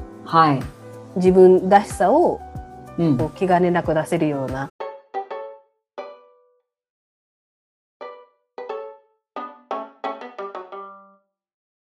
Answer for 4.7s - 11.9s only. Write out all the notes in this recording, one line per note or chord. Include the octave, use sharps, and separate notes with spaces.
A4 C#5
G4 B4
A4 C#5
B4 D5
B4 D5
B4
A4 C#5
B3 D4
A3 C#4
A3 C#4
B3
G3
F#3
G3